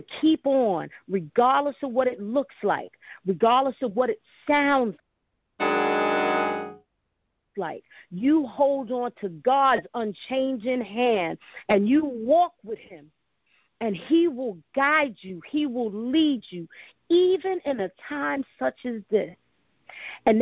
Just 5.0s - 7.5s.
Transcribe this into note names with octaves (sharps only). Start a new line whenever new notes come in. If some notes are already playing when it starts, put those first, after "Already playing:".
F#2 D#3 G#3 D4 G#4 F#5